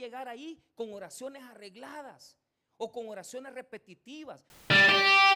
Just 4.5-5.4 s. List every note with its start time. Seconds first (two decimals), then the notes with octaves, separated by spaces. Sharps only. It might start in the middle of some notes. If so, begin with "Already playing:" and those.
4.71 G3
4.89 G4